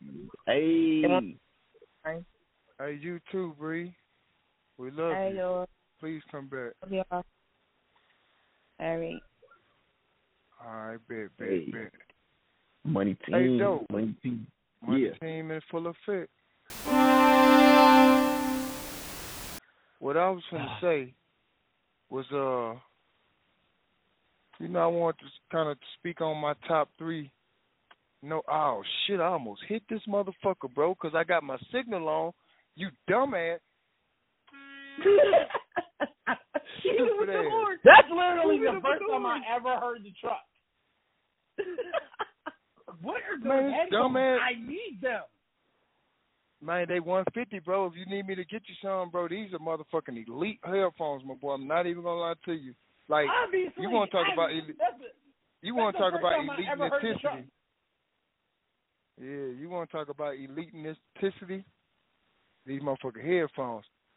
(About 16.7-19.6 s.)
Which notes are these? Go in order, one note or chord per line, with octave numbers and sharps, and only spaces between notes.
C4 D4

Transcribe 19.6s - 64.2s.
What I was going to say was, uh, you know, I want to kind of speak on my top three. No, oh shit! I almost hit this motherfucker, bro, because I got my signal on. You dumbass. Stupid ass. That's literally the first time I ever heard the truck. what are Man, those it's headphones? I need them. Man, they 150, bro. If you need me to get you some, bro, these are motherfucking elite headphones, my boy. I'm not even gonna lie to you. Like, Obviously, you want to talk I- about elite? that's You want to talk about time I ever heard the truck. eliteness? Yeah, you want to talk about eliteness? These motherfucking headphones.